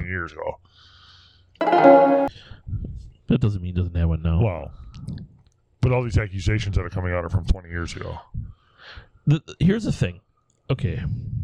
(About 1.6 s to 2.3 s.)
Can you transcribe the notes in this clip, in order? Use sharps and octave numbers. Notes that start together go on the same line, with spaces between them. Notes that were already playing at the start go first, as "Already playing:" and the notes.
E4
G#4
F4
D#3
C#4